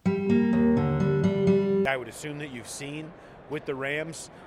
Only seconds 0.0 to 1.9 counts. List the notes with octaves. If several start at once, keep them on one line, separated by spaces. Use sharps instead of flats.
G3
A#3
D#2
D3
G3
G3
G3